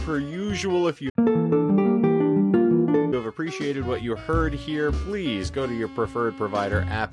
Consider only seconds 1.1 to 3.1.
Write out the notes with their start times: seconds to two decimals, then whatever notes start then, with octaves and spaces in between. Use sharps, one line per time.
1.18 A#3
1.27 A4
1.35 E3
1.52 D4 A4
1.69 G3
1.78 G4
1.85 A#3
2.03 E3 G4
2.20 D4
2.36 G3
2.54 A#3 F4
2.71 E3
2.88 D4
2.94 A4